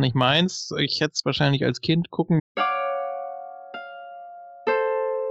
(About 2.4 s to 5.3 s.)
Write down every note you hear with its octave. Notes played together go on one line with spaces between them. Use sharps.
C#5 F5 F#5 D6
F5
A4 C5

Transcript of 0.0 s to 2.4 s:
nicht meins. Ich hätte es wahrscheinlich als Kind gucken